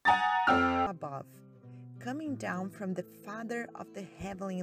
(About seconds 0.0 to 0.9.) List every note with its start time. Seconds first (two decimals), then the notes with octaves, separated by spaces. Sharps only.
0.05 F#5 G#5 A#5 D#6 A6
0.47 F2 C4 G5 E6 F6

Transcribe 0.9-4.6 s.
above, coming down from the Father of the heavenly